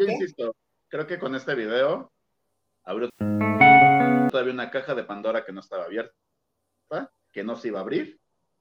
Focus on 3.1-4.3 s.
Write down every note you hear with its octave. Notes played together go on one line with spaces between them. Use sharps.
G#2
A3
C#3 F#5
C#3
B3